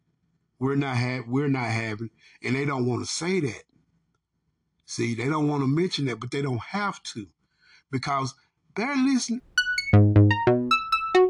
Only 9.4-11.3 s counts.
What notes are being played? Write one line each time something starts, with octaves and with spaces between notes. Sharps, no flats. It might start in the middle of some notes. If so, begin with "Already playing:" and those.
F#6
C#7
G#2
G#2
A#5
B2
E6
E6
F#4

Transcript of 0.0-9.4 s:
We're not ha- we're not having it. And they don't want to say that. See, they don't want to mention that, but they don't have to because they're listening.